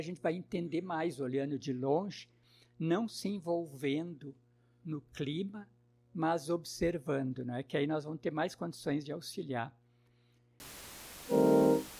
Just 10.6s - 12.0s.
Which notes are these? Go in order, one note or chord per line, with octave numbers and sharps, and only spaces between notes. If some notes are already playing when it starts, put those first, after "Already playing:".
D#3 G3 A3 C4 A#4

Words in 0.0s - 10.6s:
a gente vai entender mais olhando de longe, não se envolvendo no clima, mas observando, né? que aí nós vamos ter mais condições de auxiliar.